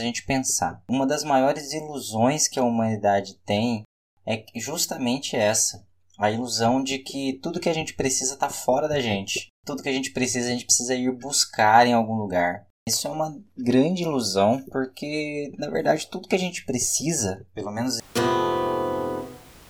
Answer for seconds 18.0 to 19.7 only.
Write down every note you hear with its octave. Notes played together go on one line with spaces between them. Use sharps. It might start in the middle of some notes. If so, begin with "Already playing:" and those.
F2 G#2 C3 A3 B3